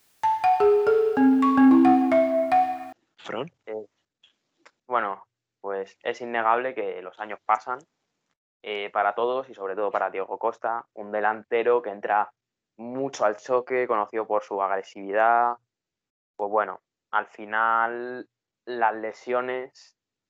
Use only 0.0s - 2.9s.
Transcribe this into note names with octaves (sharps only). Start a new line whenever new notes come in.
A5
F#5
G#4
A4
C4
C#6
C4
E4
F#5
E5
F#5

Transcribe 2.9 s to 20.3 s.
Fran. Eh, bueno, pues es innegable que los años pasan eh, para todos y sobre todo para Diego Costa, un delantero que entra mucho al choque, conocido por su agresividad. Pues bueno, al final las lesiones